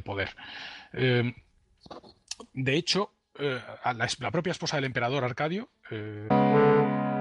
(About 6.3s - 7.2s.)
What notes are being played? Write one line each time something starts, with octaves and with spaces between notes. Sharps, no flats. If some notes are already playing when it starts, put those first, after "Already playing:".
Already playing: C#3 G#3 B3
D3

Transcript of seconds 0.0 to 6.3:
poder. Eh, de hecho, la, propia esposa del emperador Arcadio,